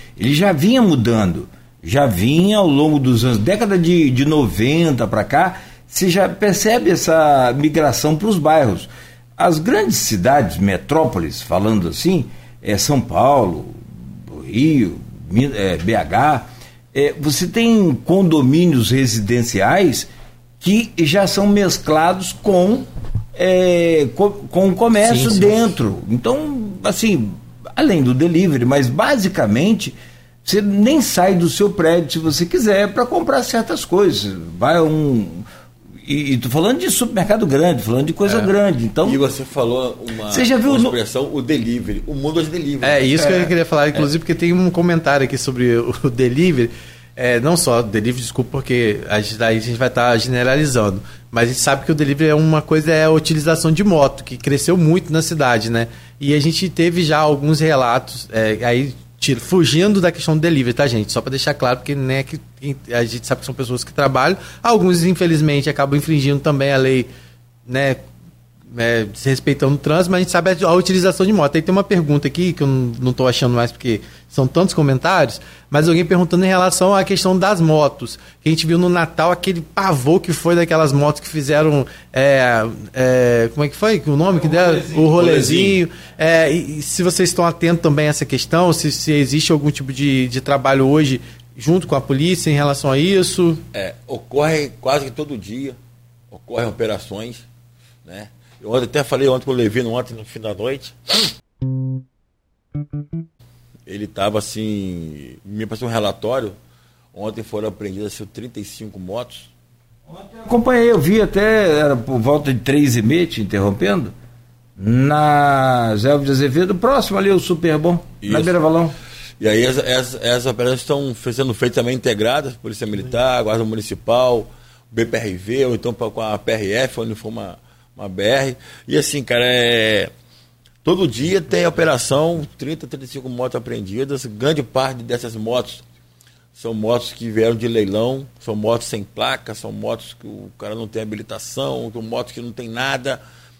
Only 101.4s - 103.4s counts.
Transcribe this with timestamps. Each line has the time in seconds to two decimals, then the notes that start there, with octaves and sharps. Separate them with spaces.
101.62 C3
102.75 D3
102.93 D3
103.13 E3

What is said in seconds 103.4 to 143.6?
ele estava assim, me passou um relatório, ontem foram apreendidas assim, 35 motos, acompanhei, eu vi até, era por volta de três e meia, te interrompendo, na Alves de Azevedo, próximo ali, o Super Bom, na. Beira Valão. E aí as, as, essas operações estão sendo feitas também integradas, Polícia Militar, Guarda Municipal, BPRV, ou então com a PRF, onde for uma, uma BR. E assim, cara, é. Todo dia tem operação, 30, 35 motos apreendidas. Grande parte dessas motos são motos que vieram de leilão, são motos sem placa, são motos que o cara não tem habilitação, são motos que não tem nada.